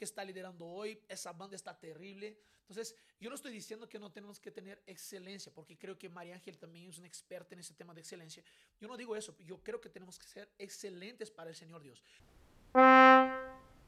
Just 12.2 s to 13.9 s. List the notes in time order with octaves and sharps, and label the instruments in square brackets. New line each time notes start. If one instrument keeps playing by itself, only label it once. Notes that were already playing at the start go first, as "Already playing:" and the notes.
[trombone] C4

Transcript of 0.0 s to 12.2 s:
está liderando hoy, esa banda está terrible. Entonces, yo no estoy diciendo que no tenemos que tener excelencia, porque creo que María Ángel también es una experta en ese tema de excelencia. Yo no digo eso, yo creo que tenemos que ser excelentes para el Señor Dios.